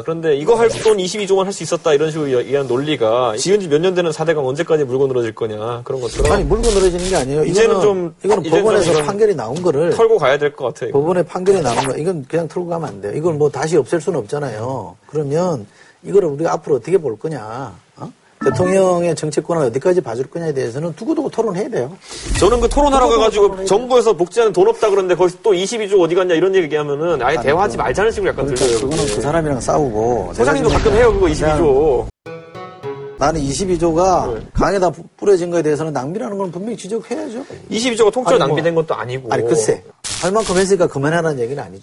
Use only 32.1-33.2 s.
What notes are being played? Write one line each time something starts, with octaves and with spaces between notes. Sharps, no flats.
E3
F#3
C#3